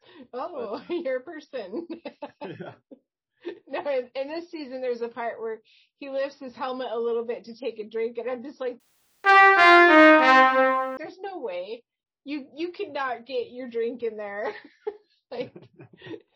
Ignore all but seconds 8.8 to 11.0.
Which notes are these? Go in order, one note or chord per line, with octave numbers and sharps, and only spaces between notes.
G4
F4
D#4
C4
C4